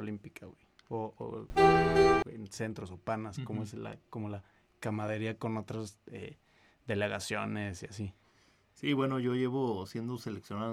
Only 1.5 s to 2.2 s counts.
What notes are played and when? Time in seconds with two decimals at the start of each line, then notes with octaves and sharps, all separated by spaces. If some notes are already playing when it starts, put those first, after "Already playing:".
1.56 E2 E3 G4
1.95 G4